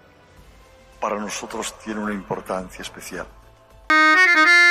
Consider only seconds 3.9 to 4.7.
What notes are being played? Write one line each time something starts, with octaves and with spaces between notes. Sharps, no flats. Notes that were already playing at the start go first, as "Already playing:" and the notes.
Already playing: D#4
F#4
F4
D#4
F4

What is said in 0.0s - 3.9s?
para nosotros tiene una importancia especial.